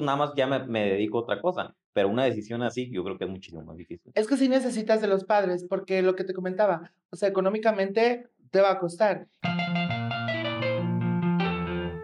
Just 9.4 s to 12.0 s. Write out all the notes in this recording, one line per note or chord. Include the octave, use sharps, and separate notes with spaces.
F3 F5
F5
F3
F5
A#2 F5
A#2 F5
E5
E4
D5
A#2
C5
F3
F3
F3
G4
E2 A4
F3